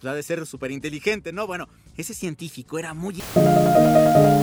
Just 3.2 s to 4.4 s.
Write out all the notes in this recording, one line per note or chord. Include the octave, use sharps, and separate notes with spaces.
D3 F3 G#3 D#5
F5
D#5
F5
D#3 A#3 D#5
F5
D#5
F5
D3 G#3 D#5
F5